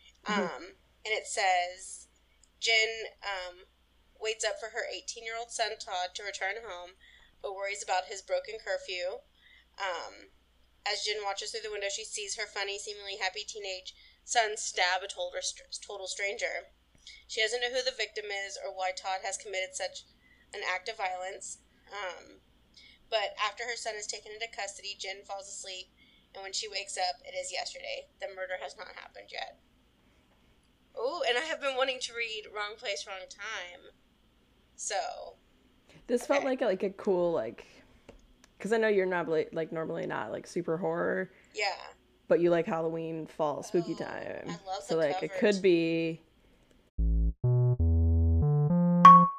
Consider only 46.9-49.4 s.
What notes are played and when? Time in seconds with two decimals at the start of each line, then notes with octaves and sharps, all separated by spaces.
46.98 A1
47.44 B2
47.79 E2
48.42 D3
48.70 F3
49.05 C#6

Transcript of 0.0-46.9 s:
Um, and it says Jen um, waits up for her 18 year old son Todd to return home, but worries about his broken curfew. Um, as Jen watches through the window, she sees her funny, seemingly happy teenage son stab a total, stranger. She doesn't know who the victim is or why Todd has committed such an act of violence. Um, but after her son is taken into custody, Jen falls asleep, and when she wakes up, it is yesterday. The murder has not happened yet. Oh, and I have been wanting to read Wrong Place, Wrong Time. So, This felt Okay. like like a cool like because I know you're not like, like normally not like super horror, yeah. but you like Halloween, fall, spooky Oh, time. I love so like it could be